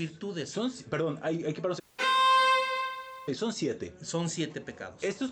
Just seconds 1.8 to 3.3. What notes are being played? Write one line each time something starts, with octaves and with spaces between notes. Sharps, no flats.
C5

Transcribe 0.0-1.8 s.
virtudes. Son, perdón, hay, hay que pararnos